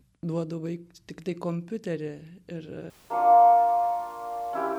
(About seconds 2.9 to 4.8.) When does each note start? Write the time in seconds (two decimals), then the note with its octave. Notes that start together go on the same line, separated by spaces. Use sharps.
3.10 A#3 D4 F4 C#5
4.53 C#4 E4 G4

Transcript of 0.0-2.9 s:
duodu vaikui tik tai kompiuterį ir,